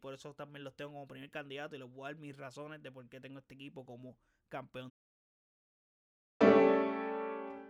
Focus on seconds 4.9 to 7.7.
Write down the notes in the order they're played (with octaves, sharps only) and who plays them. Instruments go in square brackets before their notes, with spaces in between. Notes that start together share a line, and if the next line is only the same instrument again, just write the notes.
[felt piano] G3 A3 C#4 A4 D5 E5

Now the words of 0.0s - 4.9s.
por eso también los tengo como primer candidato. Y les voy a dar mis razones de por qué tengo este equipo como campeón